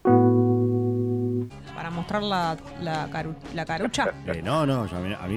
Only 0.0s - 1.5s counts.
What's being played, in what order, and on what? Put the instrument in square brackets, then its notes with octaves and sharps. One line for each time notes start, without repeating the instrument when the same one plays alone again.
[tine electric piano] A2 B3 F#4